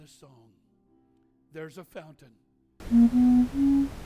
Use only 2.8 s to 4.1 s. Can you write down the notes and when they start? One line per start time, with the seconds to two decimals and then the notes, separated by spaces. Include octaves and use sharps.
2.91 A#3
3.12 B3
3.53 C#4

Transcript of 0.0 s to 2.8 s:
this song There's a fountain